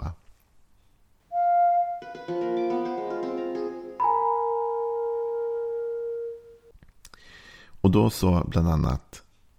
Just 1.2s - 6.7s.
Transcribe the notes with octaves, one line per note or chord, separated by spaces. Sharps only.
F5
B4
B4
F3
A#3
D6
B3
C5
G#3
F4
C4
A#5
G#4
A#4 G#5 A#5 B5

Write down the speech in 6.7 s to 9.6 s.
Och då så bland annat